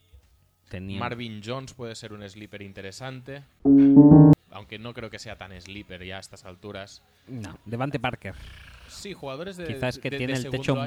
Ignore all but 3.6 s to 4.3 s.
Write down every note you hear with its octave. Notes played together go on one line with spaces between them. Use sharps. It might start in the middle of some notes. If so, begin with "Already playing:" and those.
C#3
D3
D#3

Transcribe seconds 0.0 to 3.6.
Tenían- Marvin Jones puede ser un sleeper interesante,